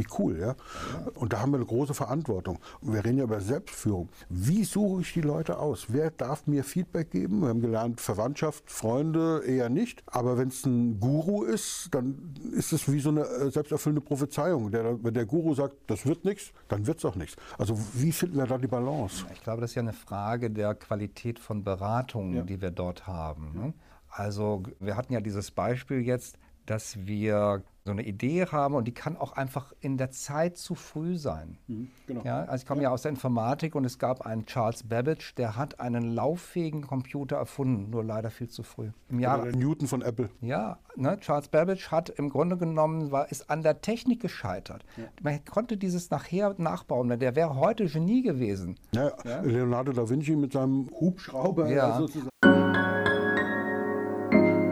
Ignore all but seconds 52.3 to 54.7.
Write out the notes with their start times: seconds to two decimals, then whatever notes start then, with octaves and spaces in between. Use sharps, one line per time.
52.43 G#2 F#3 C#4 F#6
52.74 G#6
53.06 G#6
53.37 A#6
54.32 G#2 F3 C4 D#4 C7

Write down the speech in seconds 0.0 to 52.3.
Wie cool, ja. Und da haben wir eine große Verantwortung. Und wir reden ja über Selbstführung. Wie suche ich die Leute aus? Wer darf mir Feedback geben? Wir haben gelernt, Verwandtschaft, Freunde eher nicht. Aber wenn es ein Guru ist, dann ist es wie so eine äh, selbsterfüllende Prophezeiung. Der, wenn der Guru sagt, das wird nichts, dann wird es auch nichts. Also wie finden wir da die Balance? Ich glaube, das ist ja eine Frage der Qualität von Beratungen, ja. die wir dort haben. Ne? Also wir hatten ja dieses Beispiel jetzt, dass wir so eine Idee haben und die kann auch einfach in der Zeit zu früh sein. Mhm, genau. ja, also ich komme ja. ja. aus der Informatik und es gab einen Charles Babbage, der hat einen lauffähigen Computer erfunden, nur leider viel zu früh. Im Jahr Newton von Apple. Ja, ne, Charles Babbage hat im Grunde genommen war ist an der Technik gescheitert. Ja. Man konnte dieses nachher nachbauen, der wäre heute Genie gewesen. Ja, Leonardo da Vinci mit seinem Hubschrauber ja, sozusagen.